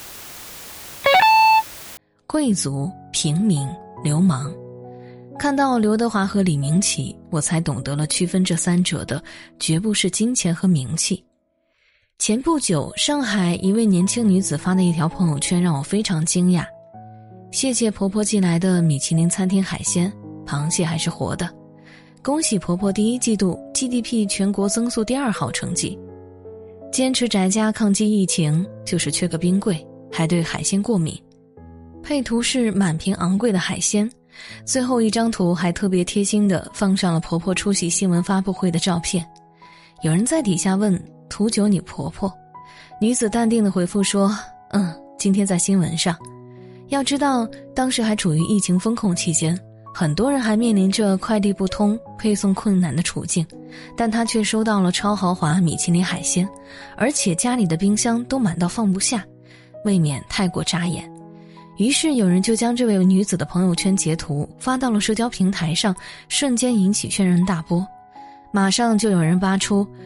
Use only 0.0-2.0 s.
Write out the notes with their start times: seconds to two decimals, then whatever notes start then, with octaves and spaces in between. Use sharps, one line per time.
1.06 C#5
1.14 F#5
1.22 A5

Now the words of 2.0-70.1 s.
贵族、平民、流氓。”看到刘德华和李明启，我才懂得了区分这三者的，绝不是金钱和名气。前不久，上海一位年轻女子发的一条朋友圈让我非常惊讶：谢谢婆婆寄来的米其林餐厅海鲜，螃蟹还是活的。恭喜婆婆第一季度 GDP 全国增速第二好成绩。坚持宅家抗击疫情，就是缺个冰柜，还对海鲜过敏。配图是满屏昂贵的海鲜，最后一张图还特别贴心的放上了婆婆出席新闻发布会的照片。有人在底下问。图九，你婆婆，女子淡定的回复说：“嗯，今天在新闻上。要知道，当时还处于疫情封控期间，很多人还面临着快递不通、配送困难的处境，但她却收到了超豪华米其林海鲜，而且家里的冰箱都满到放不下，未免太过扎眼。于是有人就将这位女子的朋友圈截图发到了社交平台上，瞬间引起轩然大波。”马上就有人扒出，